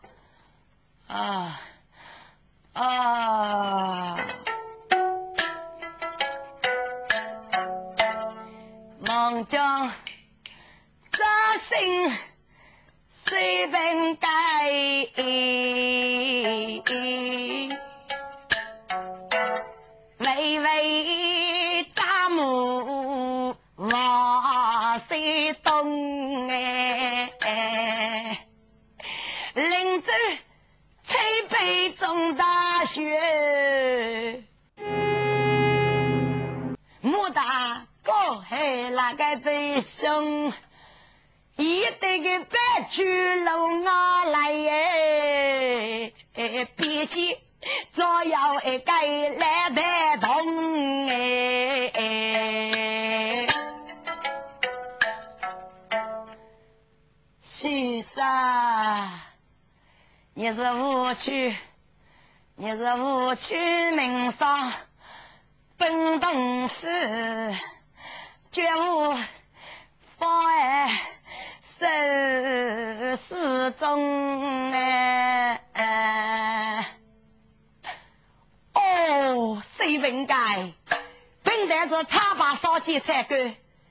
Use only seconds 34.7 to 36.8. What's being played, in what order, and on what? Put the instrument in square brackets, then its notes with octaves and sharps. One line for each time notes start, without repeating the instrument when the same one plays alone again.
[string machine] E2 C3 [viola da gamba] G#4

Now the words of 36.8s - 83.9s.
莫大哥还那个最凶，一对个白驹龙啊来哎，必须早要一个来得动哎。先生，你是无趣，你是无趣名声，本东事，绝无妨碍受始终哎。哦，谁本该？本来是插把烧鸡才干。